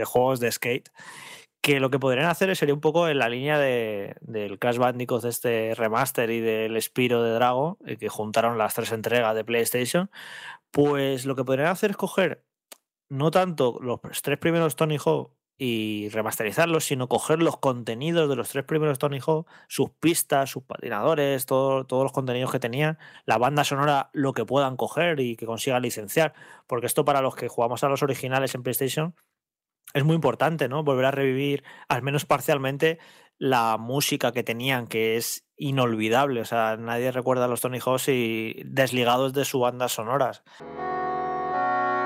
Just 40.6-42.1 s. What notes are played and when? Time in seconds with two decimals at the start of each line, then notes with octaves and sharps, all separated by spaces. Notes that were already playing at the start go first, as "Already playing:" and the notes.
Already playing: D#2 C#3 E3
40.77 F#4
41.51 B2 F#3 C#4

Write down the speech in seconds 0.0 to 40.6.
juegos de skate, que lo que podrían hacer sería un poco en la línea de, del Crash Bandicoot de este remaster y del Spiro de Drago, que juntaron las tres entregas de PlayStation, pues lo que podrían hacer es coger no tanto los tres primeros Tony Hawk y remasterizarlos, sino coger los contenidos de los tres primeros Tony Hawk, sus pistas, sus patinadores, todo, todos los contenidos que tenían, la banda sonora, lo que puedan coger y que consigan licenciar. Porque esto para los que jugamos a los originales en PlayStation es muy importante, ¿no? Volver a revivir, al menos parcialmente, la música que tenían, que es inolvidable. O sea, nadie recuerda a los Tony Hawk y desligados de sus bandas sonoras,